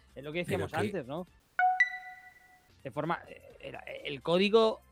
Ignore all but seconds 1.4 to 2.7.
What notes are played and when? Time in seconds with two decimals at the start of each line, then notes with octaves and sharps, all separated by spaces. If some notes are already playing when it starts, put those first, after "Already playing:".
1.59 F#5
1.80 B6